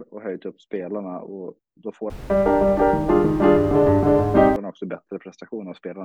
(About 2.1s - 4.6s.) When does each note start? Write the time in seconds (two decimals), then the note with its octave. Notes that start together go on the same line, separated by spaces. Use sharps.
2.30 G3
2.46 D4 G4 A#4
2.61 G3
2.77 D4 G4 A#4
2.93 D#3
3.08 G3 D4 F4 G#4
3.24 D#3
3.40 G3 D4 F4 G#4
3.55 G2
3.71 D3 G#3 D4
3.87 G2
4.03 D3 G#3 D4
4.18 G#2
4.34 G3 C4 D#4 G4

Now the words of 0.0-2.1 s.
och höjt upp spelarna och då får